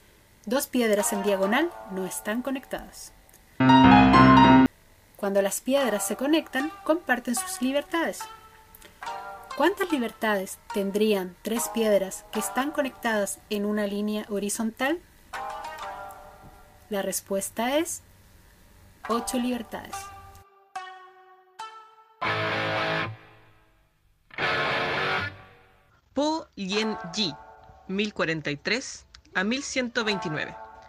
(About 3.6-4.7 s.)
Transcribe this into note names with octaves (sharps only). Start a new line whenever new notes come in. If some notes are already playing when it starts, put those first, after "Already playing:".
Already playing: C3
A#5
C2
G#5
C3 C6
A#5
C3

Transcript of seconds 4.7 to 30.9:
Cuando las piedras se conectan, comparten sus libertades. ¿Cuántas libertades tendrían tres piedras que están conectadas en una línea horizontal? La respuesta es 8 libertades. Po Lien Yi, 1043 a 1129